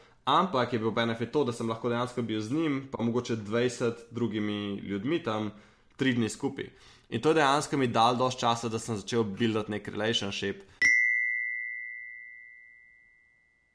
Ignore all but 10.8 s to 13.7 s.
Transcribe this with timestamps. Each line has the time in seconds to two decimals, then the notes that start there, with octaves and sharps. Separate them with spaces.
10.82 B6 C7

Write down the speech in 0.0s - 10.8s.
Ampak je bil benefit to, da sem lahko dejansko bil z njim, pa mogoče 20 drugimi ljudmi tam, tri dni skupaj. In to je dejansko mi dal dosti časa, da sem začel buildati nek relationship.